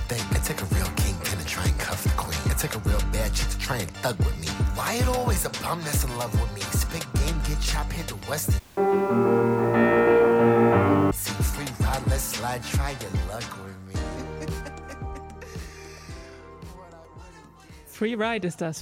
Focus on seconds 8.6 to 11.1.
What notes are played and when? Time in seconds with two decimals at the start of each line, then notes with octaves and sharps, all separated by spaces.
8.77 G3
8.93 G3
9.10 A#2
9.25 A#3
9.42 A#2
9.58 A#1
9.74 A#1
9.91 A#3
10.07 A#3
10.23 A#1
10.39 A#2
10.55 A#1
10.72 G2
10.88 D3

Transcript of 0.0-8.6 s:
think. I take a real king to try and cuff the queen. I take a real bad chick to try and thug with me. Why it always a bum that's in love with me? Game, get chopped, hit the Western